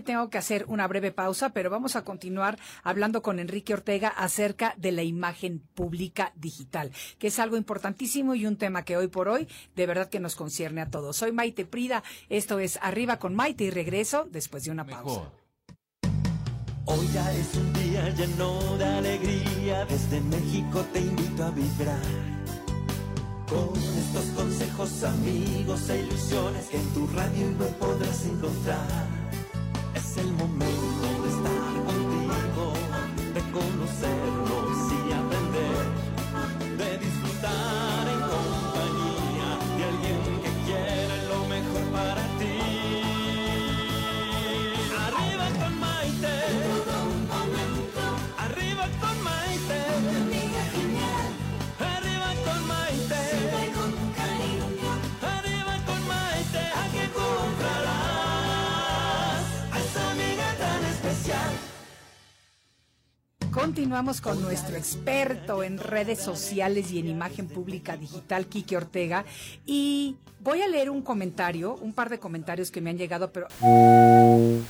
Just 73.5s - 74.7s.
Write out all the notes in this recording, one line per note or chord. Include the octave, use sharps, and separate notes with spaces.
A#2 F#5